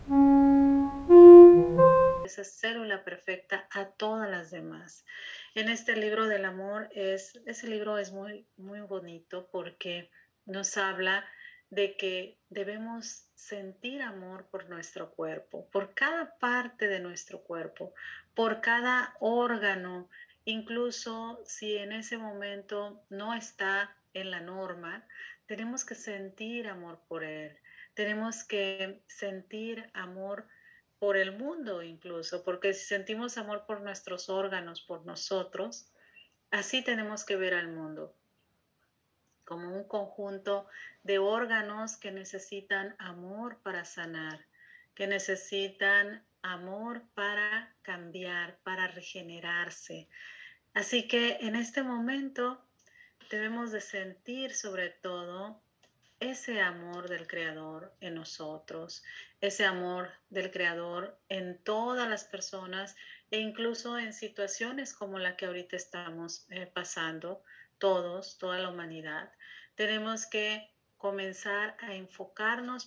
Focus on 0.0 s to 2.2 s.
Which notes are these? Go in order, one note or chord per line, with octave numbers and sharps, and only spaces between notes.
C#4
F4
E3
C5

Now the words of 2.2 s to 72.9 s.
esa célula perfecta a todas las demás. En este libro del amor es ese libro es muy muy bonito porque nos habla de que debemos sentir amor por nuestro cuerpo, por cada parte de nuestro cuerpo, por cada órgano Incluso si en ese momento no está en la norma, tenemos que sentir amor por él. Tenemos que sentir amor por el mundo incluso, porque si sentimos amor por nuestros órganos, por nosotros, así tenemos que ver al mundo como un conjunto de órganos que necesitan amor para sanar, que necesitan amor para cambiar, para regenerarse. Así que en este momento debemos de sentir sobre todo ese amor del Creador en nosotros, ese amor del Creador en todas las personas e incluso en situaciones como la que ahorita estamos eh, pasando, todos, toda la humanidad. Tenemos que comenzar a enfocarnos